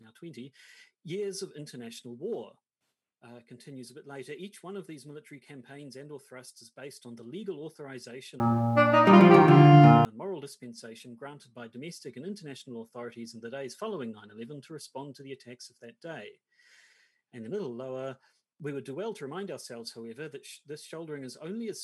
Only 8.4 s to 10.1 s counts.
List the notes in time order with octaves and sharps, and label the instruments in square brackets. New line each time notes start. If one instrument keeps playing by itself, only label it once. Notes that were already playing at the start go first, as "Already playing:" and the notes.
Already playing: [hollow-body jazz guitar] A#2
[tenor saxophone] D4
D#4
D#4
[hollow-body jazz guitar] G3
[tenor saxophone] F4
[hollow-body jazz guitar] F3
[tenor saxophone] G4
[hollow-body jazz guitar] D#3
[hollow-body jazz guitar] D3 [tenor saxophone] F4
[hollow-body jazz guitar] A#2